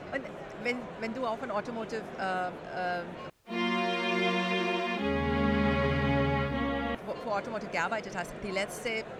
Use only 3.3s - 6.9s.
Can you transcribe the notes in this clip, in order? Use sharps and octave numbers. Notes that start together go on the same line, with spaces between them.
F#3 A#3 F4
D#2 C#3 G#3 C#4 G#4
C#2 B2 A#3 C#4